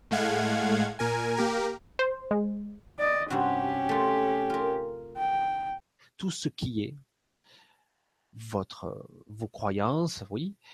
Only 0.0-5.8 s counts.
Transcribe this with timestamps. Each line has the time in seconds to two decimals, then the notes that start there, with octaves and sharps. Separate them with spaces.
0.11 A2 G#3 A3 F5 F#5 G#6
0.99 A#2 A#4 G#5
1.37 A#3 G4 A#4
1.99 C5
2.31 G#3
2.99 D5 D#5
3.30 G2 C3 C#4 F#4 G4
3.89 A3 F4
4.50 F4 A#4
5.17 G5